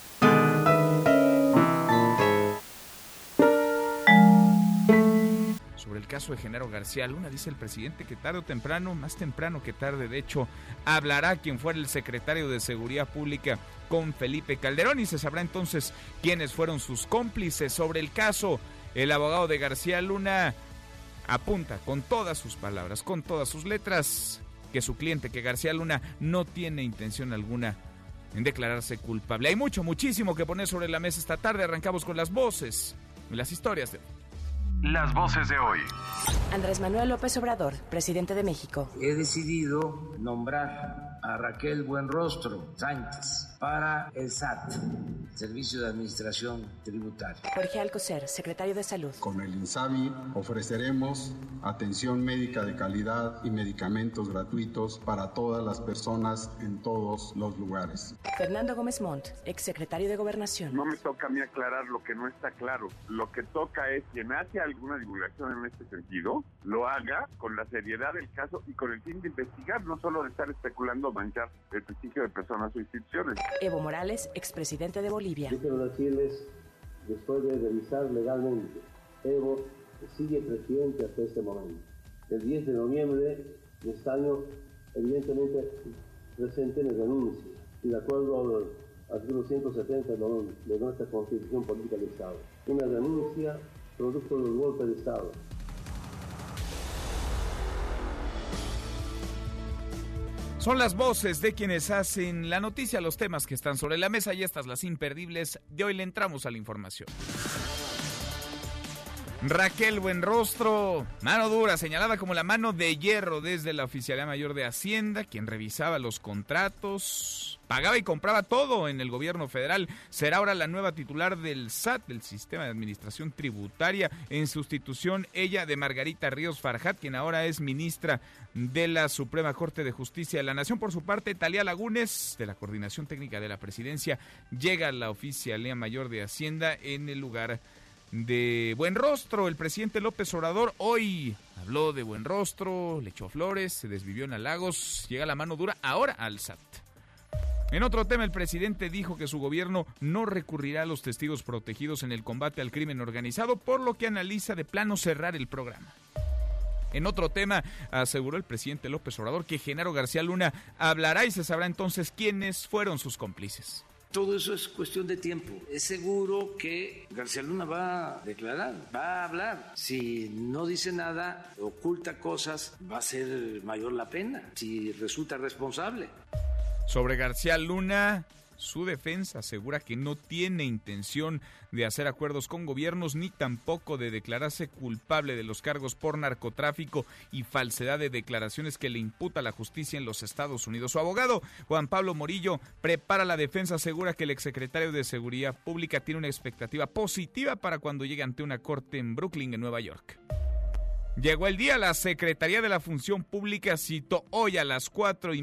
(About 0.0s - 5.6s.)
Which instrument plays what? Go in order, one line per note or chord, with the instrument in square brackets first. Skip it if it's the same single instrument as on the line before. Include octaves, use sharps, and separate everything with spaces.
[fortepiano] B2 [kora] D3 G#3 D5 [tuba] D#3 [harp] D#6 F#6
[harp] B4 [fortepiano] E5 E6
[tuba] C#4 [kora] A#4 [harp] D#5 [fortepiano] E5
[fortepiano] C3 E3
[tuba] A#2 [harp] A5 B5
[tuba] G#2 [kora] G#4 C#5 E5
[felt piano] D4 A#4
[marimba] F3 G#3
[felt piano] A3 B6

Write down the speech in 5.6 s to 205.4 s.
sobre el caso de Genaro García Luna. Dice el presidente que tarde o temprano, más temprano que tarde, de hecho, hablará quien fuera el secretario de Seguridad Pública con Felipe Calderón y se sabrá entonces quiénes fueron sus cómplices sobre el caso. El abogado de García Luna apunta con todas sus palabras, con todas sus letras, que su cliente, que García Luna, no tiene intención alguna en declararse culpable. Hay mucho, muchísimo que poner sobre la mesa esta tarde. Arrancamos con las voces las historias de Las voces de hoy. Andrés Manuel López Obrador, presidente de México. he decidido nombrar a Raquel Buenrostro Sánchez para el SAT, Servicio de Administración Tributaria. Jorge Alcocer, secretario de Salud. Con el INSABI ofreceremos atención médica de calidad y medicamentos gratuitos para todas las personas en todos los lugares. Fernando Gómez Montt, exsecretario de Gobernación. No me toca a mí aclarar lo que no está claro. Lo que toca es quien hace alguna divulgación en este sentido, lo haga con la seriedad del caso y con el fin de investigar, no solo de estar especulando manchar el prestigio de personas o instituciones. Evo Morales, expresidente de Bolivia. Yo quiero decirles, después de revisar legalmente, Evo sigue presidente hasta este momento. El 10 de noviembre de este año, evidentemente, presente mi renuncia y de acuerdo al artículo 170 de nuestra Constitución Política del Estado. Una renuncia producto del golpe de Estado. Son las voces de quienes hacen la noticia, los temas que están sobre la mesa y estas las imperdibles. De hoy le entramos a la información. Raquel Buenrostro, mano dura, señalada como la mano de hierro desde la Oficialía Mayor de Hacienda, quien revisaba los contratos, pagaba y compraba todo en el gobierno federal. Será ahora la nueva titular del SAT, del Sistema de Administración Tributaria, en sustitución ella de Margarita Ríos Farjat, quien ahora es ministra de la Suprema Corte de Justicia de la Nación. Por su parte, Talía Lagunes, de la Coordinación Técnica de la Presidencia, llega a la Oficialía Mayor de Hacienda en el lugar de Buen Rostro. El presidente López Obrador hoy habló de Buen Rostro, le echó flores, se desvivió en halagos, llega la mano dura ahora al SAT. En otro tema, el presidente dijo que su gobierno no recurrirá a los testigos protegidos en el combate al crimen organizado, por lo que analiza de plano cerrar el programa. En otro tema, aseguró el presidente López Obrador que Genaro García Luna hablará y se sabrá entonces quiénes fueron sus cómplices. Todo eso es cuestión de tiempo. Es seguro que García Luna va a declarar, va a hablar. Si no dice nada, oculta cosas, va a ser mayor la pena si resulta responsable. Sobre García Luna, su defensa asegura que no tiene intención de hacer acuerdos con gobiernos ni tampoco de declararse culpable de los cargos por narcotráfico y falsedad de declaraciones que le imputa la justicia en los Estados Unidos. Su abogado, Juan Pablo Morillo, prepara la defensa, asegura que el exsecretario de Seguridad Pública tiene una expectativa positiva para cuando llegue ante una corte en Brooklyn, en Nueva York. Llegó el día, la Secretaría de la Función Pública citó hoy a las cuatro y